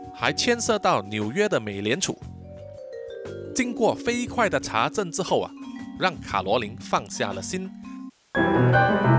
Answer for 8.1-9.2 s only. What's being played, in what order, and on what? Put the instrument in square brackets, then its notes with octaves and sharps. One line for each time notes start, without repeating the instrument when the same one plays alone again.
[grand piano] F#2 E3 G3 C4 G#6
B2 C4
C5 D5 G5 F#6 G6
G3 G#3
C3 E3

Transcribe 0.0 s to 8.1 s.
还牵涉到纽约的美联储。经过飞快的查证之后啊，让卡罗琳放下了心。